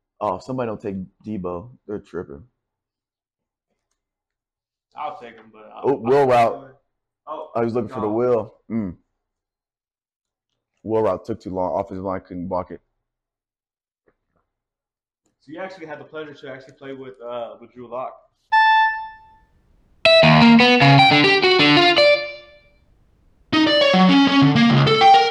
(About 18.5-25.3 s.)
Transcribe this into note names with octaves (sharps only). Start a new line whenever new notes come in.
A5
E5
D#2
A#3
B3
C#3
G5
D3
G4
F#4
D3
F4
D5
D#4
D5
C#5
F#3
C#4
C#4
D3
A#3
C#2
A4
G5
A#4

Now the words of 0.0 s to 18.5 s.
Oh, somebody don't take Deebo. They're tripping. I'll take him, but I'll, Oh, will route. Oh, I was looking for the no. will. Mm. Will route took too long. Offensive line couldn't block it. So you actually had the pleasure to actually play with uh with Drew Lock.